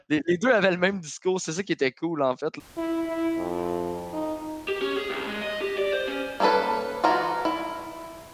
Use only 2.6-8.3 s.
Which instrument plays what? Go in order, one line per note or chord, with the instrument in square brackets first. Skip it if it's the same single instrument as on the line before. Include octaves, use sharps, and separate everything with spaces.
[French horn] E4
E4
F2
D#4
[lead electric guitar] G4
C#4
G#4
C2
G#3
D#5
G4
D5
C5
C#4
[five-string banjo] A#3 C#4 F4 A4 B4
E3 G#3 F4 F#4 A#5
E4